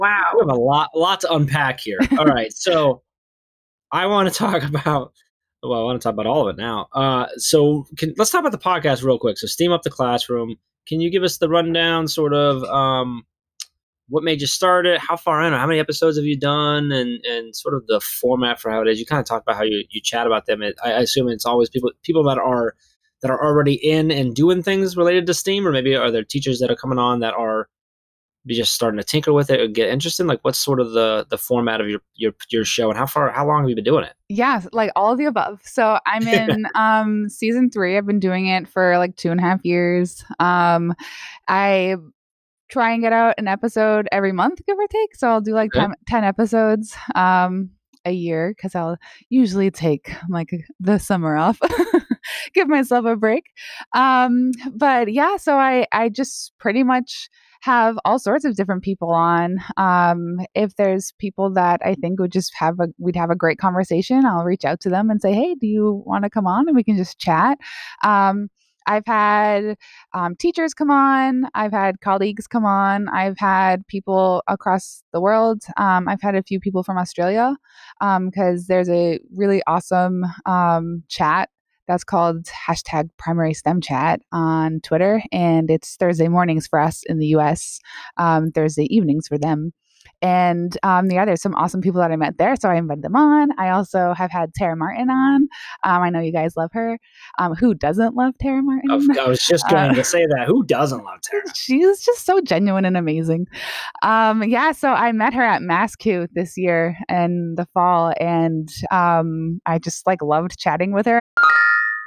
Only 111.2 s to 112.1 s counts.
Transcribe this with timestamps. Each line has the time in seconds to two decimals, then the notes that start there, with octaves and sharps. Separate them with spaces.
111.37 F6
111.43 D#6
111.50 A#6
111.56 A6